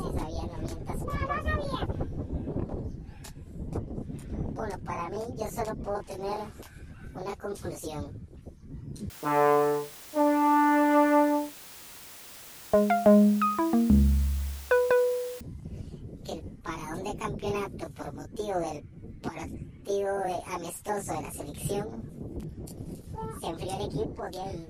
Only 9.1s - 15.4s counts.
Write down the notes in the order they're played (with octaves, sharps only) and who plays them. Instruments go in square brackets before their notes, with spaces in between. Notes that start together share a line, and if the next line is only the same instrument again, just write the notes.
[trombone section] D3
D4
[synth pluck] G#3
F5
G#3
D#6
E4
A#3
C#2
B4
B4